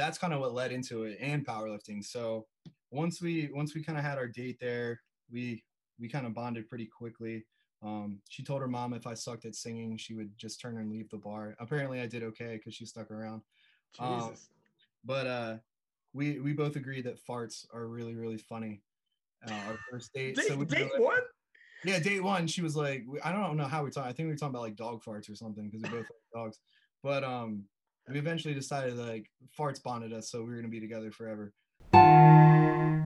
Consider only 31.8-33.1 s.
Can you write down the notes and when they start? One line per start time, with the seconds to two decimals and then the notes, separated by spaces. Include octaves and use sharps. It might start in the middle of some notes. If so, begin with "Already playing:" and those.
31.93 D#3 F4 F#5 A5